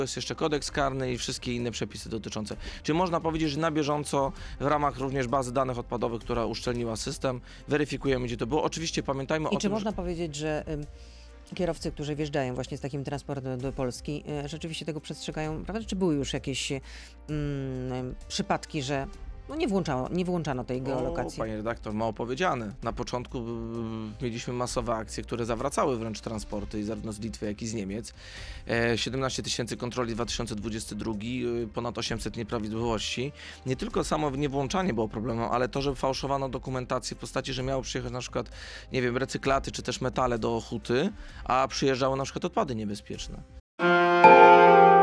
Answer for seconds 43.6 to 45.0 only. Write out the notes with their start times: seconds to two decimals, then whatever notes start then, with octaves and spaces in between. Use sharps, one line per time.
43.80 F3
44.24 C4 G#4 A#4 A5
44.66 G4